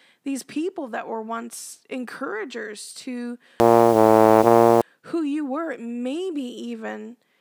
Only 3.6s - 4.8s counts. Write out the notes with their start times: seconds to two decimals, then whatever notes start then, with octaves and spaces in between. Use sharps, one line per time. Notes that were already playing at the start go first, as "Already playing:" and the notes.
Already playing: A#2
3.94 A2
4.44 A#2